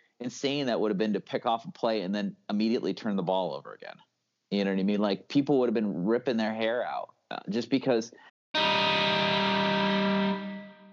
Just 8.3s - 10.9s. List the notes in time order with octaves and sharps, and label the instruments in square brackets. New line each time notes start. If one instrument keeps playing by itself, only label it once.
[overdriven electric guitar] G3 D#4